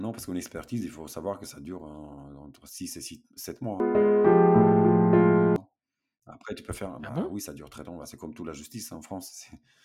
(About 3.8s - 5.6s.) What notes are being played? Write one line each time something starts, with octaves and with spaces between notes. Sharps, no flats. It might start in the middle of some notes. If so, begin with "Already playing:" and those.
Already playing: G#3 B3 F4
G#3
F3 G4
A2
F3
G#3 F4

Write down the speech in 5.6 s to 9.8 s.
hein. Après, tu peux faire, Ah bah bon? oui, ça dure très longtemps. Bah, c'est comme toute la justice en France.